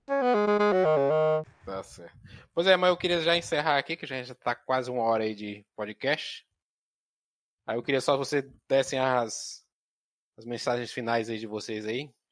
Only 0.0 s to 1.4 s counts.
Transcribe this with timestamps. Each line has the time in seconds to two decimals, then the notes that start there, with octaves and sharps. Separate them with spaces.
0.10 C#4
0.22 B3
0.34 G#3
0.47 G#3
0.59 G#3
0.72 F#3
0.85 D#3
0.97 C#3
1.10 D#3